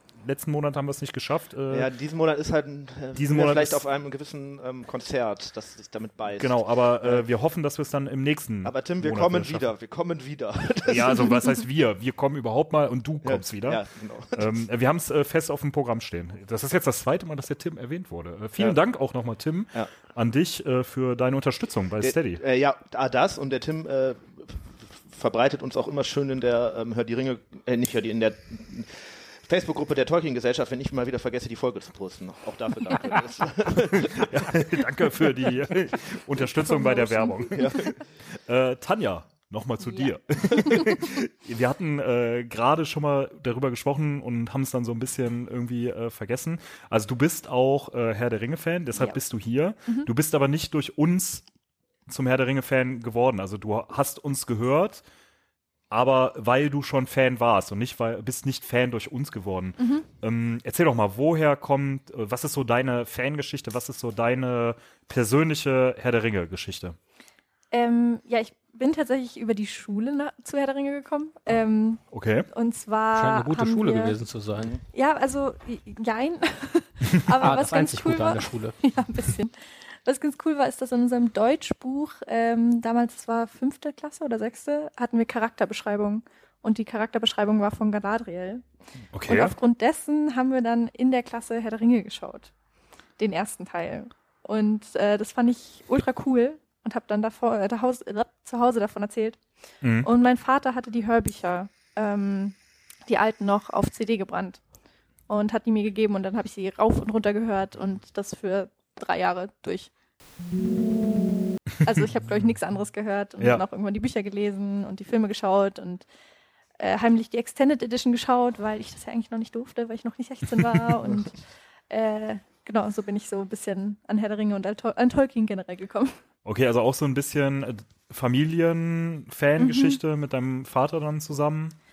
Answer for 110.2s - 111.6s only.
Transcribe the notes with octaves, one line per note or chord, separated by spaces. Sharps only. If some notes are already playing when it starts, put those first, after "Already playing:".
F3
F#3
A3
G#3 A#3
A3 B3
A3
G#3
F#3
F#3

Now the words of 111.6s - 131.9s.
Also ich habe, glaube ich, nichts anderes gehört und Ja. dann auch irgendwann die Bücher gelesen und die Filme geschaut und äh, heimlich die Extended Edition geschaut, weil ich das ja eigentlich noch nicht durfte, weil ich noch nicht 16 war und äh, genau, so bin ich so ein bisschen an Herr der Ringe und an, Tol an Tolkien generell gekommen. Okay, also auch so ein bisschen äh, Familien-Fangeschichte mit deinem Vater dann zusammen.